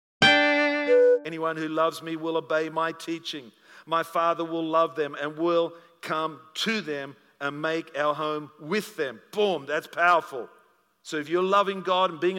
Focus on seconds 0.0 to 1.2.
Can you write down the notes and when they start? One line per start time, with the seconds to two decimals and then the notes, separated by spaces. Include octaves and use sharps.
0.22 D4 G5
0.88 B4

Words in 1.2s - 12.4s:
anyone who loves me will obey my teaching. My Father will love them and will come to them and make our home with them. Boom, that's powerful. So if you're loving God and being